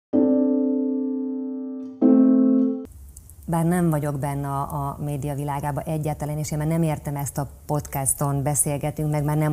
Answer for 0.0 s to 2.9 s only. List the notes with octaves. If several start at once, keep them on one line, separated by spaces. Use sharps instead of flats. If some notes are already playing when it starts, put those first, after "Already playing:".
C4 D4 A4
A3 C4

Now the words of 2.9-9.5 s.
bár nem vagyok benne a, a média világában egyáltalán, és én már nem értem ezt a podcaston beszélgetünk, meg már nem